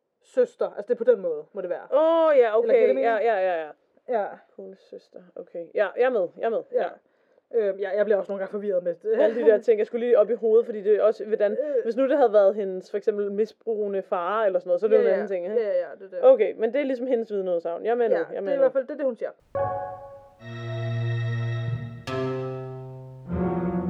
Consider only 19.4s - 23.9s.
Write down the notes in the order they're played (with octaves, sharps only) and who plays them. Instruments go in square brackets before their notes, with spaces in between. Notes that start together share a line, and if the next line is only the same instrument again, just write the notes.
[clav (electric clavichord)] C#5 F#5 G#5
[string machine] A#2 E5 A#6
[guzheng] C3
[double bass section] E2 F3 F#3